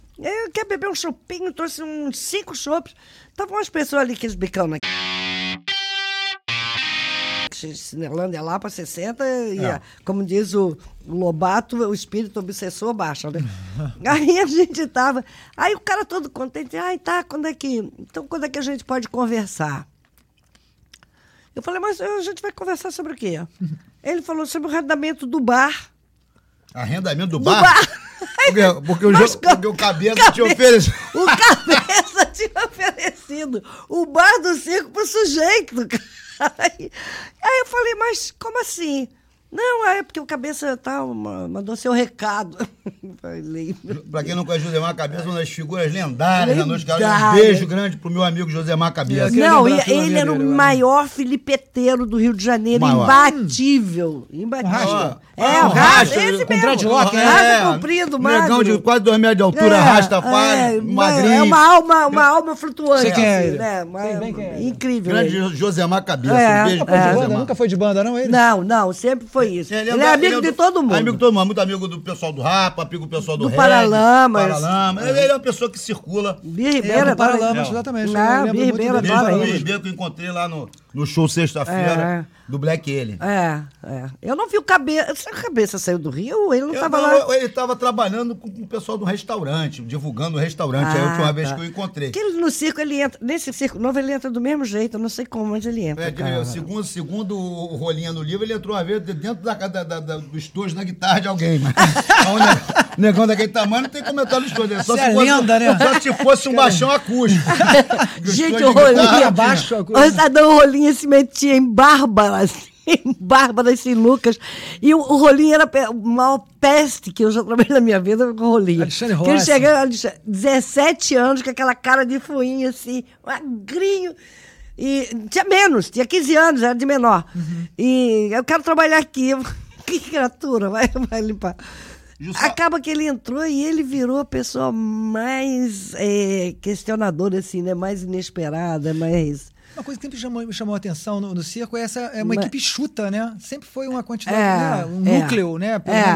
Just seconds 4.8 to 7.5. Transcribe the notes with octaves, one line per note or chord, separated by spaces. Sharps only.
F#2
G4 G5
A#2
C4 D#4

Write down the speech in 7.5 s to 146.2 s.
Que Cinelândia lá para 60, e, É. como diz o Lobato, o espírito obsessor baixa, né? aí a gente tava. Aí o cara todo contente, ai, tá, quando é que. Então quando é que a gente pode conversar? Eu falei, mas a gente vai conversar sobre o quê? Ele falou sobre o arrendamento do bar. Arrendamento do Do bar? bar. Porque, porque o, Mas porque o cabeça cabe- te. O cabeça tinha oferecido o bar do circo pro sujeito. Aí eu falei, mas como assim? Não, é porque o cabeça tal ma- mandou seu recado. Falei, Pra quem não conhece Josemar Cabeça, uma das figuras lendárias da noite. Cara, Um beijo grande pro meu amigo Josemar Cabeça. Não, e- filosofia ele era o dele agora. maior filipeteiro do Rio de Janeiro, Maior. imbatível. Imbatível. Rasta. É, Ah, o o rasta, rasta, esse com mesmo. dreadlock, né? Rasta comprido, magro. Negão de quase dois metros de altura, É, Rastafari, é, magrinho. É uma alma, uma alma flutuante. Sei quem é assim, ele. né? Uma- Sei bem quem é ele. Incrível. Grande ele. Jo- Josemar Cabeça. É, um beijo pro É. banda, Josemar. nunca foi de banda, não ele? Não, não, sempre foi isso. Ele, Ele é amigo de do- todo mundo. Amigo de todo mundo. Muito amigo do pessoal do Rapa, amigo do pessoal do, Do reggae, Paralamas. Paralamas. Ele é uma pessoa que circula. Bia É, Paralamas, também. É. exatamente. Não, eu lembro Bia muito Ribeira dele. Beijo adora pro ele. Luiz Bento que eu encontrei lá no, no show sexta-feira do Black Ele. É, é. Eu não vi o cabeça. Essa cabeça saiu do Rio, ele não estava lá. Ele estava trabalhando com, com o pessoal do restaurante, divulgando o restaurante. é a Ah, última vez tá. que eu encontrei. Porque ele, no circo ele entra. Nesse circo novo ele entra do mesmo jeito, eu não sei como, mas ele entra. É, cara. segundo, segundo o Rolinha no livro, ele entrou uma vez dentro da, da, da, da- do estojo da guitarra de alguém. Mas o ne- negão daquele tamanho não tem comentário no estojo dele. Só se é fosse, lenda, né? Só se fosse um baixão acústico. Gente, o Rolinha tinha. abaixo. O cidadão Rolinha se metia em Bárbaras, em Bárbaras e Lucas. E o, o Rolinha era a maior peste que eu já trabalhei na minha vida com o Rolinha. Alexandre ele chegava, Alexandre, 17 anos, com aquela cara de fuinha assim, magrinho. E tinha menos, tinha 15 anos, era de menor. Uhum. E eu quero trabalhar aqui. Que criatura, vai, vai limpar. Justa- Acaba que ele entrou e ele virou a pessoa mais é, questionadora, assim, né? Mais inesperada, mais. Uma coisa que sempre chamou, me chamou a atenção no, no circo é essa é uma Mas- equipe chuta, né? Sempre foi uma quantidade, É, né? um é. núcleo, né? Pelo É.